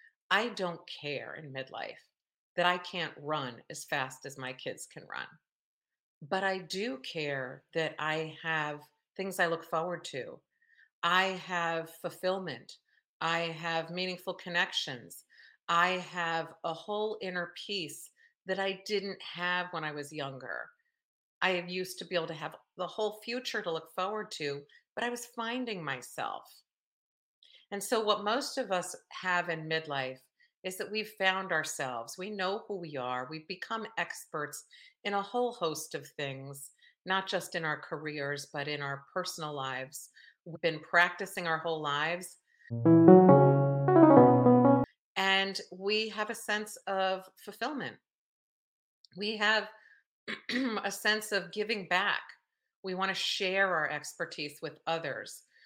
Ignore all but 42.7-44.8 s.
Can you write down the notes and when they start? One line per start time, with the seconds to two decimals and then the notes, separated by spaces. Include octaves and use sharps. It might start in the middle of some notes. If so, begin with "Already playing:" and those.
Already playing: A#2
42.85 E3 E4
43.08 F#3 F#4
43.29 C#3 C#4
43.88 F#4
43.96 E4
44.03 D#4
44.10 C#4
44.17 B2 B3
44.46 B3
44.65 C#4